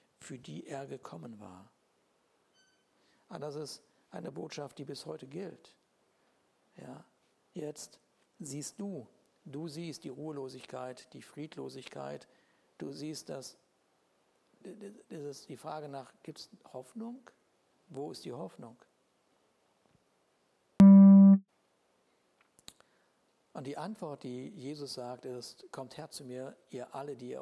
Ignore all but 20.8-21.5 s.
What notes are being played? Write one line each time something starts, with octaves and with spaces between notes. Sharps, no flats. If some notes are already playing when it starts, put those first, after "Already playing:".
Already playing: G3